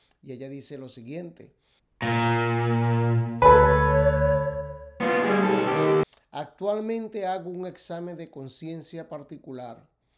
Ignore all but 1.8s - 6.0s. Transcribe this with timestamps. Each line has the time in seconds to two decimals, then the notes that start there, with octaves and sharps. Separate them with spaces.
2.02 A#2
3.42 D2 A4 B4 C#5
5.00 B3 F4
5.24 G3 G#4
5.42 B1 A4
5.67 D#2 G4